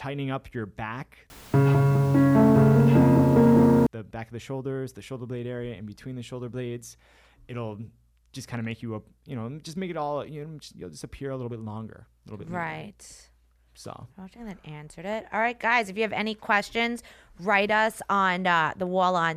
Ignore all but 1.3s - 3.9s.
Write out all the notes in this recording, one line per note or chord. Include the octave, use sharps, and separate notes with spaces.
C#3
C#3
C#3
C#4
A3
C#3
A#3
F2
F2
A#3
F2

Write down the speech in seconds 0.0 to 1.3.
tightening up your back,